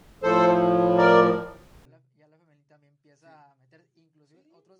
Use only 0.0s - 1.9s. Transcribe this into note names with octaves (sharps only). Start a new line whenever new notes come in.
A2 F3 A4 C5
A#4 D5